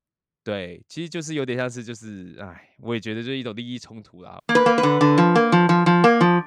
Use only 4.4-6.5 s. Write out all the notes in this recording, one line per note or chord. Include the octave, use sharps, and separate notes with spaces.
A#3
B4
A#3
B4
D3
D3
F3
A#3
F3
F3
F3
A#3
F3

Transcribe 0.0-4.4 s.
对，其实就是有点像是就是，哎，我也觉得就是一种利益冲突啦。